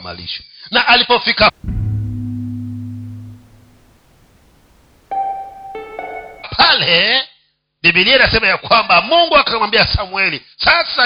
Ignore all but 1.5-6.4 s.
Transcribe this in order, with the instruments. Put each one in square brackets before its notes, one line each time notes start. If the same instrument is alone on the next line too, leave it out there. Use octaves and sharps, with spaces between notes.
[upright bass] G#2 B3
[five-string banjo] G5
A4
F#5